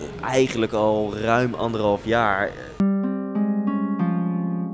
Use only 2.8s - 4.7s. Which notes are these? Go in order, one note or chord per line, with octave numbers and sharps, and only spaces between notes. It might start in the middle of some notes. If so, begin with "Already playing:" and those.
Already playing: G3
C4
G#3
C#4
F3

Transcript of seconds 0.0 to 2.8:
eigenlijk al ruim anderhalf jaar.